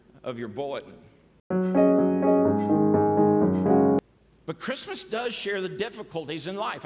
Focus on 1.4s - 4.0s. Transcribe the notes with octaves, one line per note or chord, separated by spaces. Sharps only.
F#3
C#4 G#4 D#5
F#3
C#4 G#4 D#5
G#2
D#3 G#3
G#2
D#3 G#3
F#2
C#3 G#3 C#4 F#4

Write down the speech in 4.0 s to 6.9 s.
But Christmas does share the difficulties in life.